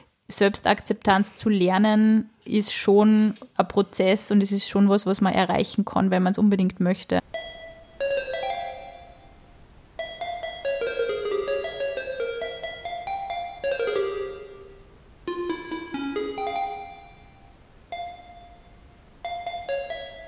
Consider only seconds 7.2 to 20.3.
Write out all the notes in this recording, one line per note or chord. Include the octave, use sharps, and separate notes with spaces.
E5
C#5
C#5
C5
E5
G5
F5
E5
F5
E5
C#5
A#4
C5
A#4
G#4
G#4
G4
C#5
E5
C#5
C5
A#4
E5
E5
F5
G5
F5
C#5
C5
A#4
G#4
G4
F4
E4
E4
C#4
G#4
G5
F5
G5
F5
F5
F5
C#5
E5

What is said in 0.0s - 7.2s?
Selbstakzeptanz zu lernen ist schon ein Prozess und es ist schon was, was man erreichen kann, wenn man es unbedingt möchte.